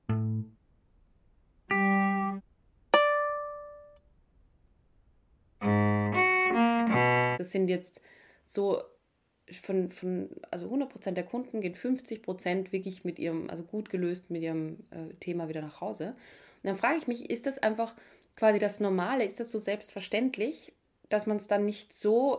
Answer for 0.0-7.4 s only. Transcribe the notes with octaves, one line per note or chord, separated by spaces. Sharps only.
A2
G3 G4
D5
G#2
F#4
A#3
B2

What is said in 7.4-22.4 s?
das sind jetzt so von, von also 100 Prozent der Kunden gehen 50 Prozent wirklich mit ihrem, also gut gelöst mit ihrem äh, Thema wieder nach Hause. Und dann frage ich mich, ist das einfach quasi das Normale, ist das so selbstverständlich, dass man es dann nicht so